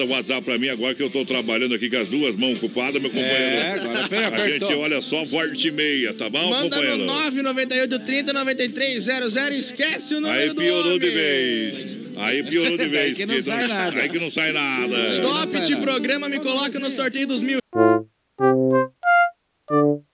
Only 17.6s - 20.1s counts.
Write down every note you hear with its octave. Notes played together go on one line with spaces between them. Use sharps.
A2 F4
C3 G4
C5
F5
D3 D5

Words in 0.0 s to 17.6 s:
WhatsApp pra mim agora que eu tô trabalhando aqui com as duas mãos ocupadas, meu companheiro. É, agora bem A apertou. gente olha só forte e meia, tá bom, Manda companheiro? no 998 30 93 00. Esquece o número Aí do piorou de homem. vez. Aí piorou de vez. Aí que não porque sai nada. Aí que não sai nada. Top de programa, me coloca no sorteio dos mil